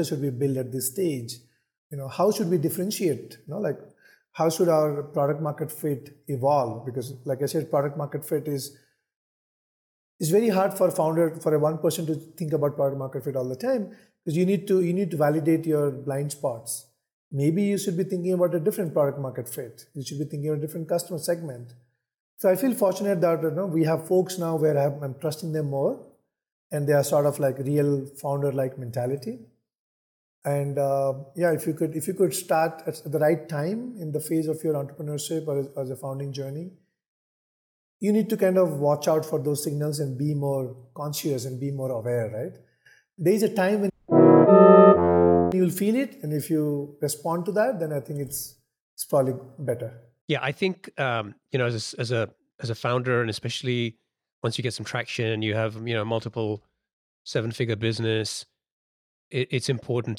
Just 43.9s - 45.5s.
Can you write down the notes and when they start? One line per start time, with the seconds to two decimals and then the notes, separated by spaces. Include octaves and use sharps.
44.11 B2 D#3 F3 F#3 E4
44.46 F#3 G3 A4 D#5
44.94 F2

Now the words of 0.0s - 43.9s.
should we build at this stage? You know, how should we differentiate? You know, like how should our product market fit evolve? Because like I said, product market fit is it's very hard for a founder for a one person to think about product market fit all the time because you need to you need to validate your blind spots. Maybe you should be thinking about a different product market fit. You should be thinking about a different customer segment. So i feel fortunate that you know, we have folks now where I'm, I'm trusting them more and they are sort of like real founder like mentality. And uh, yeah if you could if you could start at the right time in the phase of your entrepreneurship or as a founding journey you need to kind of watch out for those signals and be more conscious and be more aware, right? There is a time when